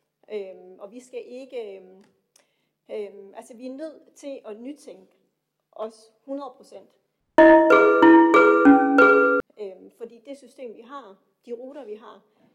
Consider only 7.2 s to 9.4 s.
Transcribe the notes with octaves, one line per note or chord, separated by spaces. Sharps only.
E4 D#5
G#4 B4
E4
G#4 B4
C#4
G#4 B4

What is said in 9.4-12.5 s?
Øh, fordi det system, vi har, de ruter, vi har,